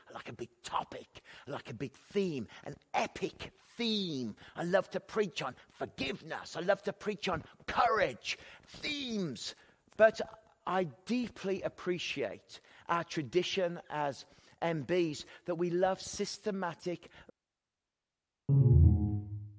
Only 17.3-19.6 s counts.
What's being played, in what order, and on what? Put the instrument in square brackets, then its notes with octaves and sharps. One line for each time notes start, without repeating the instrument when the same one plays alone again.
[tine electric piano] C#3
A#2
E2
G#2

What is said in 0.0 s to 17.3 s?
I like a big topic. I like a big theme, an epic theme. I love to preach on forgiveness. I love to preach on courage, themes. But I deeply appreciate our tradition as MBs that we love systematic